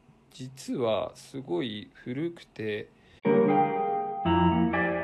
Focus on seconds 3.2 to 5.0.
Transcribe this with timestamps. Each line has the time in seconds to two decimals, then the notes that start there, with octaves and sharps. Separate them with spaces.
3.25 D3 G3 A#3 A#4 C#5
3.48 G#4 F5 G5
4.25 F2 E4 A#5
4.52 A#3
4.73 G4 C5 D5 E5 G#5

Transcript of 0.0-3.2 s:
実はすごい古くて